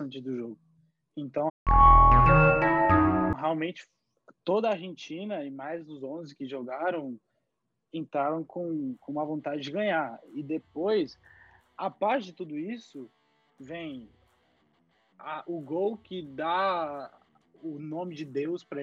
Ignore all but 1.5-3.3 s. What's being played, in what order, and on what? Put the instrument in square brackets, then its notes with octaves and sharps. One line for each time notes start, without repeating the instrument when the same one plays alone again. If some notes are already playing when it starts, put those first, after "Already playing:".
[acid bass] E1 [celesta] G#5 C#6
[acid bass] B2
[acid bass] D#3 [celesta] C#5 F6 E7
[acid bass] E4 [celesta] A5 A#6
[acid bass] F#2 [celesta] D#4 D#6 G#6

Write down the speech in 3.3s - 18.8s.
realmente, toda a Argentina e mais os 11 que jogaram entraram com, com uma vontade de ganhar. E depois, a parte de tudo isso, vem a, o gol que dá o nome de Deus para